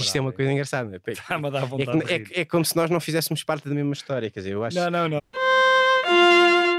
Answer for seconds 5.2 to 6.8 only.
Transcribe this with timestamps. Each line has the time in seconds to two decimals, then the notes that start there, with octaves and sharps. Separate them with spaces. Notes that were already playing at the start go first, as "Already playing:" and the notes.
5.38 C5
6.06 F4 F5